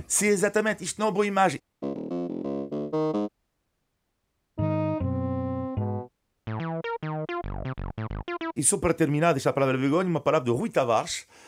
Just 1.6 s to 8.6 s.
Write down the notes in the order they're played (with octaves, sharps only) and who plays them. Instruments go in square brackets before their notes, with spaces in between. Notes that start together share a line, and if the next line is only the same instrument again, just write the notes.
[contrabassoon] C#2
D#1
F2
F1
C#2
D2
D#3
G#2
[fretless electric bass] G#2 D#3 [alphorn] D#4
[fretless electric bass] F#2 B2 [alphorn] C4
[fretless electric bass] G#2 [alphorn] B2
[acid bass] A2
E3
A#4
D#3
F4
G1
C3
F#1
A2
G#1
F4
E4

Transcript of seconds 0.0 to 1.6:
Sim, exatamente. Isto não é uma boa imagem.